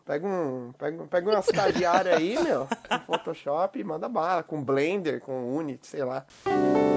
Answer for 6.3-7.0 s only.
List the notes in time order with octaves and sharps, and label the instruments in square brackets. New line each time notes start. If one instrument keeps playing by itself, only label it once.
[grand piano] G4
[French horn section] D2 C3 G3 D4 [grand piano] F#4
[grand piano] A4